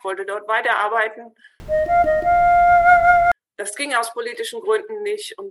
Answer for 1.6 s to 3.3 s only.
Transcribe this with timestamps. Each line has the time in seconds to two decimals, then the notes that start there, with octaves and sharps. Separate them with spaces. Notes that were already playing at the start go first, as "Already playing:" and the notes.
1.70 D#5
1.87 F5
2.05 D#5
2.23 F5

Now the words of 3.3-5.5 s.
Das ging aus politischen Gründen nicht und